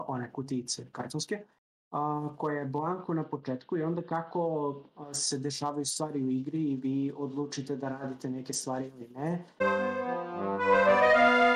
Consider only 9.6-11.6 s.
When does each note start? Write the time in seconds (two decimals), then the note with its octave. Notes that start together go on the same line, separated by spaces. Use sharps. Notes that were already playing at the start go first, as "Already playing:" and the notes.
Already playing: G2 C5
9.78 B3
10.06 F3
10.33 G2
10.59 G2 B4
10.72 C5
10.86 B3 D5
11.01 D#5
11.14 B3 F5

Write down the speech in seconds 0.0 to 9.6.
one kutice kartonske, a, koja je blanko na početku i onda kako a, se dešavaju stvari u igri i vi odlučite da radite neke stvari ili ne,